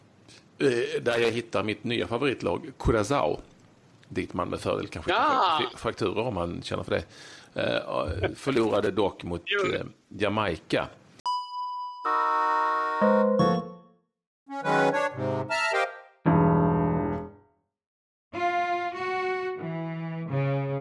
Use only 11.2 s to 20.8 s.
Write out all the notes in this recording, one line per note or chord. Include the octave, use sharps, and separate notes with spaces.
B5
D#4 F#4 A#4 D#6 E6
G#3 B4 C5
F3 A3 A#3 F#4 A4 C#5 C#6
C#4
D#3 F#3 G#3 C#4 B4
D4 C#5
G#2 C3
E5 A5 A#5 F6
G4 A#4 C5 D#5 F5 G5
E1 G2 E3 D#4
F4
F#4
E3
C#3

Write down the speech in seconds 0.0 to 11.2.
Eh, där jag hittar mitt nya favoritlag Curaçao. Dit man med fördel kanske ja! frakturer om man känner för det. Uh, förlorade dock mot uh, Jamaica.